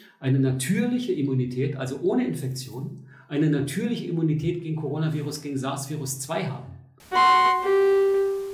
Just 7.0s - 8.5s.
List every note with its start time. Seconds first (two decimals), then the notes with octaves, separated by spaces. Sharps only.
7.12 F#4 C6
7.63 G4